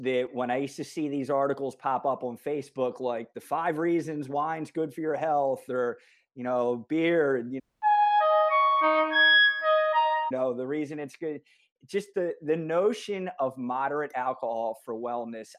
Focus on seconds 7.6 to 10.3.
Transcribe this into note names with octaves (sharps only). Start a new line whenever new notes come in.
G#5
D#5
C#6
D#4
G#6
D#5
A#5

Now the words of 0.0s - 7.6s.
that when I used to see these articles pop up on Facebook, like the five reasons wine's good for your health, or, you know, beer, you